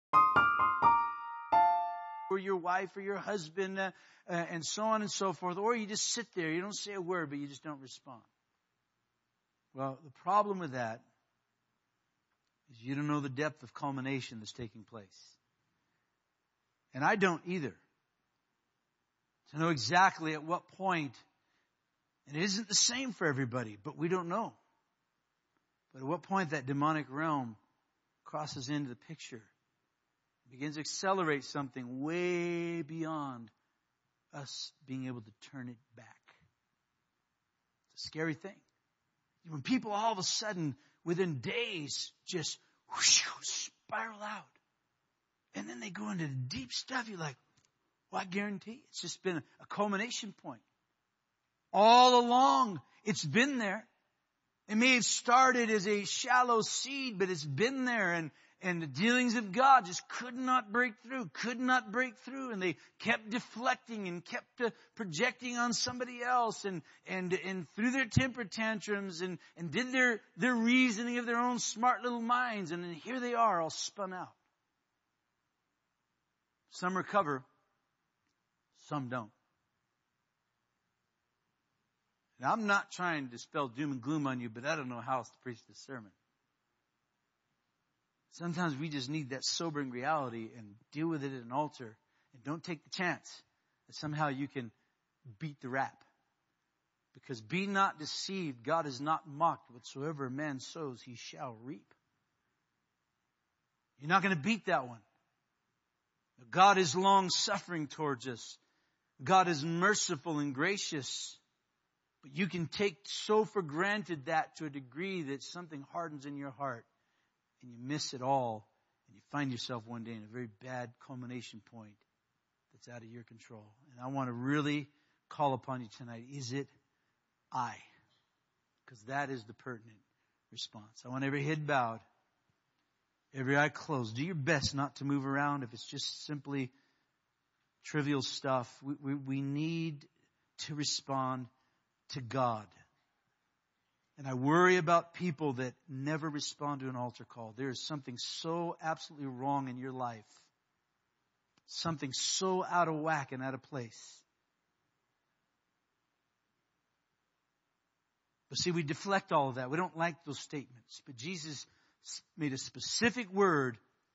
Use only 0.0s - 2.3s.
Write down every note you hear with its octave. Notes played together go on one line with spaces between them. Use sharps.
C6 D#6
D6 F6
C6 D#6
A#5 D6
F5 A5